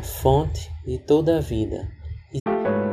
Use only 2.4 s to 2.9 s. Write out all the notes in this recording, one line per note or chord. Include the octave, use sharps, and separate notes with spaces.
A3 F4 G4
G#2 B4 C#5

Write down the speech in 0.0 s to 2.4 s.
a fonte de toda a vida, e